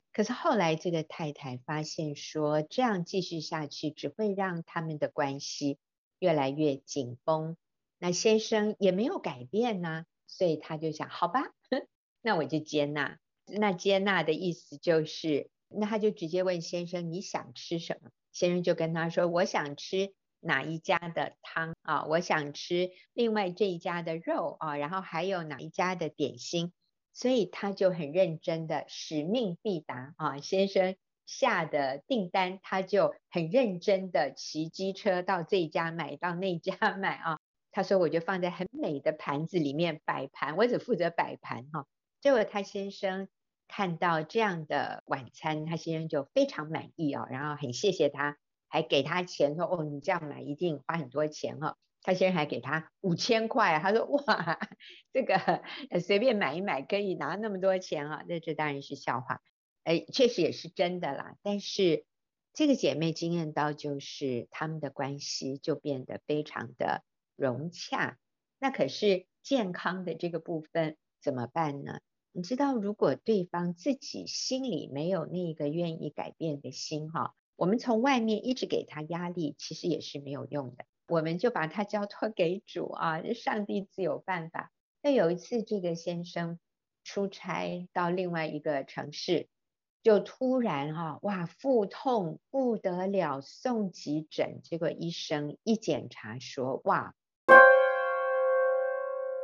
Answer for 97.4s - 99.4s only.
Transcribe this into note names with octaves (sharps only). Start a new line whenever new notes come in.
C5 C#5 F5 G5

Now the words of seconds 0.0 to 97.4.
可是后来这个太太发现说，这样继续下去只会让他们的关系越来越紧绷。那先生也没有改变呢，所以他就想，好吧，那我就接纳。那接纳的意思就是。那他就直接问先生，你想吃什么？先生就跟他说，我想吃哪一家的汤啊，我想吃另外这一家的肉啊，然后还有哪一家的点心，所以他就很认真的使命必达啊。先生下的订单，他就很认真的骑机车到这家买，到那家买啊。他说我就放在很美的盘子里面摆盘，我只负责摆盘哈。结果他先生。看到这样的晚餐，他先生就非常满意哦，然后很谢谢他，还给他钱说哦，你这样买一定花很多钱哦。他先生还给他五千块，他说哇，这个随便买一买可以拿那么多钱啊，那这当然是笑话，哎，确实也是真的啦。但是这个姐妹经验到，就是他们的关系就变得非常的融洽。那可是健康的这个部分怎么办呢？你知道，如果对方自己心里没有那个愿意改变的心哈，我们从外面一直给他压力，其实也是没有用的。我们就把他交托给主啊，上帝自有办法。那有一次，这个先生出差到另外一个城市，就突然哈哇腹痛不得了，送急诊，结果医生一检查说哇